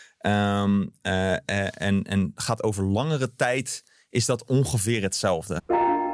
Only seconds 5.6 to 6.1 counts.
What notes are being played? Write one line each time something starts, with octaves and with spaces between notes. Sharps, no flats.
F4 A#4 D#5 G5 A#5
D4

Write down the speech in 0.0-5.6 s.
Um, uh, en, en gaat over langere tijd is dat ongeveer hetzelfde.